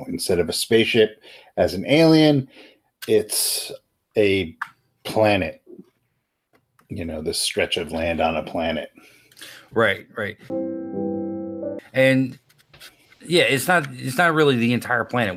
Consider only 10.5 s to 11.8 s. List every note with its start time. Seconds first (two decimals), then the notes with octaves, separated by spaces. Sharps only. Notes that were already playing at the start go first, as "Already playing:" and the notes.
Already playing: G2 E3 G3 C4
10.93 G2 E3 G3
11.62 D4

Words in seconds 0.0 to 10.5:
Instead of a spaceship as an alien, it's a planet. You know, this stretch of land on a planet. Right, right.